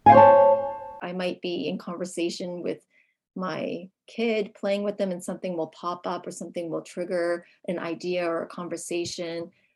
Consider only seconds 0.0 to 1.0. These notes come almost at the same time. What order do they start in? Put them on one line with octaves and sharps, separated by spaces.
G#5 F5 C5 C#5 A5